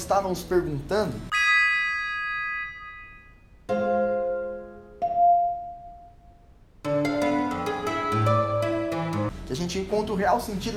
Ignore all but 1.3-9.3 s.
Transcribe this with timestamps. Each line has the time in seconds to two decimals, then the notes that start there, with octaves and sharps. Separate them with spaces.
1.32 D#6 G#6 B6 D#7
3.69 G#3 F4 C5 F5
5.02 F5
6.84 D3
7.05 F5
7.22 B3
7.51 F2
7.66 G#4
7.87 E4
8.12 A2
8.26 D5
8.62 E4
8.92 E3
9.13 G#2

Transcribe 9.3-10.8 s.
que a gente encontra o real sentido